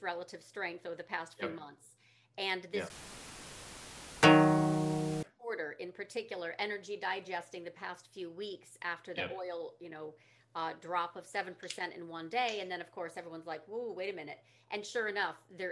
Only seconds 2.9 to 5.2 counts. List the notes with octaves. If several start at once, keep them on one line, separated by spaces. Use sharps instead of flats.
D#3 F#3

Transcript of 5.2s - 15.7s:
yep. quarter in particular, energy digesting the past few weeks after the yep. oil, you know, uh, drop of 7% in one day. And then, of course, everyone's like, whoa, wait a minute. And sure enough, there